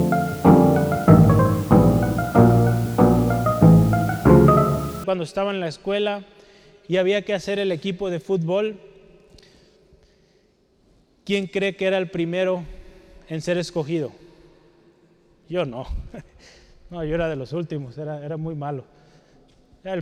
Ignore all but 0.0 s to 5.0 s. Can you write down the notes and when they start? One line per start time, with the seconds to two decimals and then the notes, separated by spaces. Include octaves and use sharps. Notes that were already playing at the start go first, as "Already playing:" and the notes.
Already playing: F2 D3 F3 A3
0.12 F5
0.45 F2 D3 G3 A#3 C#4
0.76 F#5
0.92 F5
1.08 A1 G2 D#3 E5
1.30 C#5
1.39 C5
1.71 A#1 G#2 E3 G3 B3
2.03 F#5
2.18 F5
2.35 A#1 A#2 F#3 A#3 D4 F5
2.50 F5
2.67 F#5
2.98 A#1 A#2 F#3 B3 D4
3.30 F5
3.46 D#5
3.62 A1 G#2 E3
3.93 F5
4.09 F#5
4.25 D2 C#3 F3 F5
4.48 D#5
4.57 E5